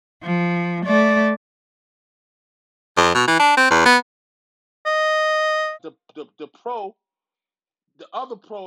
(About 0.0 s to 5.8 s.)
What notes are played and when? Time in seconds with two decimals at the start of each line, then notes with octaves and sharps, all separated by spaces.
0.23 F3
0.85 A3 D5
2.97 F2
3.15 B2
3.28 E3
3.39 D4
3.57 C4
3.70 E2
3.85 B3
4.86 D#5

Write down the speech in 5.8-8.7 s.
the, the the pro, the other pro